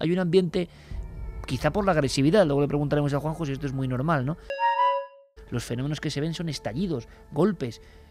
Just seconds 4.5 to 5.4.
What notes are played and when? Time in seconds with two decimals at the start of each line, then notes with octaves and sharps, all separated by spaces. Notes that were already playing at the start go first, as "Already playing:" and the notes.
Already playing: C#5
4.60 A#5
4.77 B5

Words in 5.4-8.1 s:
Los fenómenos que se ven son estallidos, golpes.